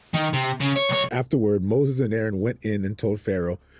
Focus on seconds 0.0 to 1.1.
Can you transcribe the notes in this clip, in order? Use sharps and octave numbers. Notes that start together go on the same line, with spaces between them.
D#3
C3
C#3
C#5
B1 C#5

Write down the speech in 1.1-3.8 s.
Afterward, Moses and Aaron went in and told Pharaoh,